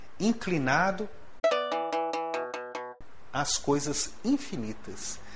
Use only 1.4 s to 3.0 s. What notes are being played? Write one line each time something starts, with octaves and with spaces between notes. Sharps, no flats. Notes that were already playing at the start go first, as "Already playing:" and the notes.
E5
B3 D5
E3
E3
E3
B2
B2
B2